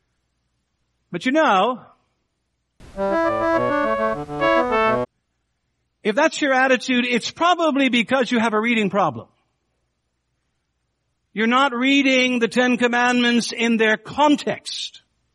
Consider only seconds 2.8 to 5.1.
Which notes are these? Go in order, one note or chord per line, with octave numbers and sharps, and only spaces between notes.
G3
E4
A2 D5
E4
B2 C#5
D4
A3
A3
D3
D3
E4 C#5
B3
A3 A4
B2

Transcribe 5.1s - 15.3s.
if that's your attitude, it's probably because you have a reading problem. You're not reading the Ten Commandments in their context,